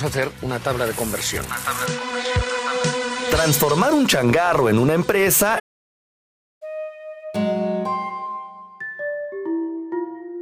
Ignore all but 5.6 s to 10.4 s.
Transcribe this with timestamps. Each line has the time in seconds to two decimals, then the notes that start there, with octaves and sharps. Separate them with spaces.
6.62 D#5
7.34 F#3 G#3
7.85 G5 C6
8.80 A6
8.99 D5
9.32 G4
9.45 E4
9.92 F4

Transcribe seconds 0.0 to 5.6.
hacer una tabla de conversión. Transformar un changarro en una empresa